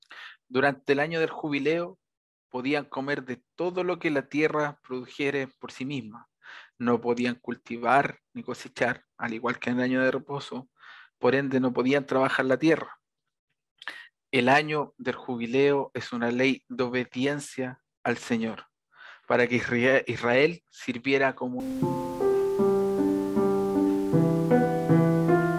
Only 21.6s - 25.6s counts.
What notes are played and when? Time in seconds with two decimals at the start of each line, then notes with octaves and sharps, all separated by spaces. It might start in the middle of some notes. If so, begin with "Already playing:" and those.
Already playing: C4
21.82 F3
22.20 G4
22.59 G3
22.98 D4
23.36 G3
23.75 D4
24.13 E3
24.51 B3
24.89 E3
25.28 F4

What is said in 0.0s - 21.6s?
Durante el año del jubileo podían comer de todo lo que la tierra produjere por sí misma. No podían cultivar ni cosechar, al igual que en el año de reposo, por ende no podían trabajar la tierra. El año del jubileo es una ley de obediencia al Señor, para que Israel sirviera como